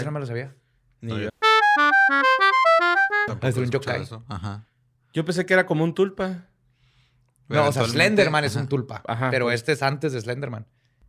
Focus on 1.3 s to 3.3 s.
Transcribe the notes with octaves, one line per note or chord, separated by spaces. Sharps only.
A4
G#5
D4
G5
C#4
C5
G4
C6
E5
F4
G5
G#4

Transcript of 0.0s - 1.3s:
Eso no me lo sabía. Ni No, yo yo.